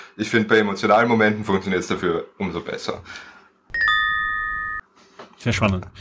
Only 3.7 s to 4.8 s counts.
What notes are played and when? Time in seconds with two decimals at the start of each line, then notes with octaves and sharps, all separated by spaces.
3.74 A#6
3.81 A6
3.88 D#6